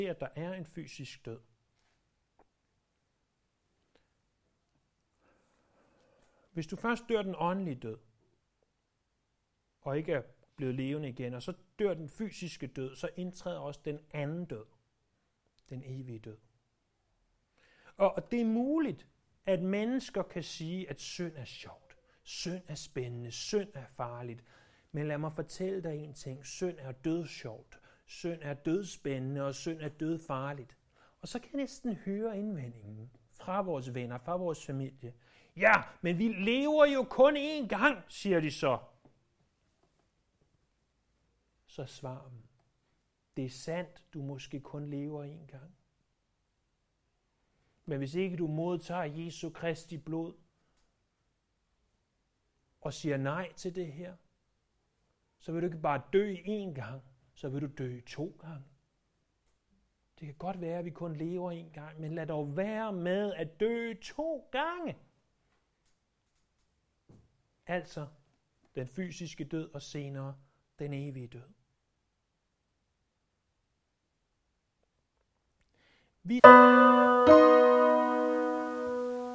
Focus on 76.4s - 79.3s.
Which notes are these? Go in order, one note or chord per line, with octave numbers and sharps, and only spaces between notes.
B3 C5 D5
D#4 D#5 C6